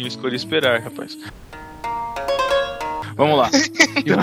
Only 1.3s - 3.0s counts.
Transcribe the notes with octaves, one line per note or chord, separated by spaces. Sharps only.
D#3
A#3
C#3
C#5
C5
A#3 C#5
D#3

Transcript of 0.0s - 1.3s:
Eu escolhi esperar, rapaz.